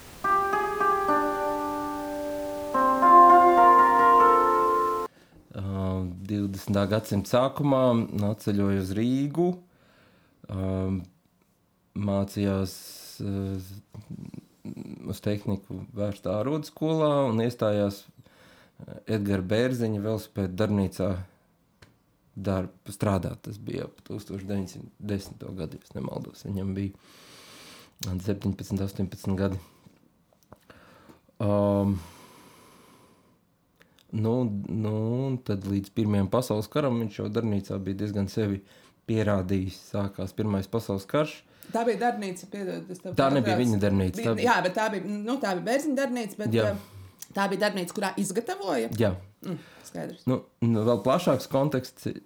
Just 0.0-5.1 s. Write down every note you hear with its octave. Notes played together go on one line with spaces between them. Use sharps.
G4
G#4
G4
D4
C4
F4
F4
A#4
A#4
A#4
A4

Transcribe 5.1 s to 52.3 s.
Uh, 20. gadsimta sākumā atceļoja uz Rīgu, uh, mācījās uh, uz tehniku vērstā ārodu skolā un iestājās Edgara Bērziņa velospēda darbnīcā darbu strādāt. Tas bija ap 1910. gadu, ja nemaldos. Viņam bija 17, 18 gadi. Um, nu, nu, tad līdz Pirmajam pasaules karam viņš jau darbnīcā bija diezgan sevi pierādījis. Sākās Pirmais pasaules karš. Tā bija darbnīca, piedod, Tā nebija pārtraucu. viņa darbnīca, Bija, tā bija- Jā, bet tā bija, nu, tā bija bērziņa darbnīca, bet Jā. uh, tā bija darbnīca, kurā izgatavoja. Jā, Mm, skaidrs. nu, nu, vēl plašāks konteksts,